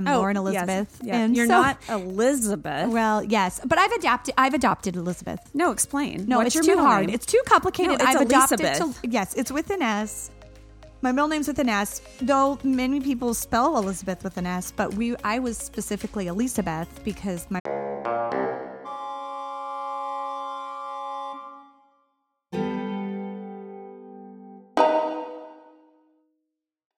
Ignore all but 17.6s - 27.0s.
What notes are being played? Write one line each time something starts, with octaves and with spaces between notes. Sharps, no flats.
C#2
A#2
C2
C#4 C6 D6
G3 B3 G4 A4 B4
D#4 B4 A#5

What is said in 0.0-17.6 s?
Lauren Oh, yes. Elizabeth. And You're so- not Elizabeth. Well, yes, but I've adapted. I've adopted Elizabeth. no, explain. No, What's it's too hard. name? It's too complicated. No, it's I've adopted to yes, it's with an S. My middle name's with an S, though many people spell Elizabeth with an S, but we I was specifically Elizabeth because my